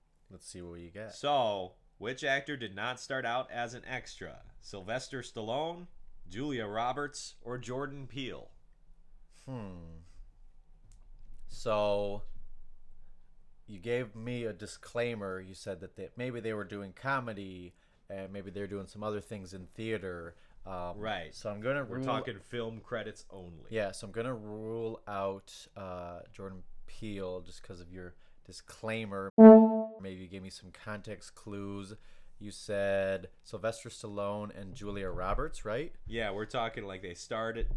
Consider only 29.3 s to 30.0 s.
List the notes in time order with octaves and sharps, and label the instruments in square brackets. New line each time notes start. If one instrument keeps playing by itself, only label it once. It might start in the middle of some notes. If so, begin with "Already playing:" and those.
[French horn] A3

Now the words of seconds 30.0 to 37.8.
Maybe you gave me some context clues. You said Sylvester Stallone and Julia Roberts, right? Yeah, we're talking like they started.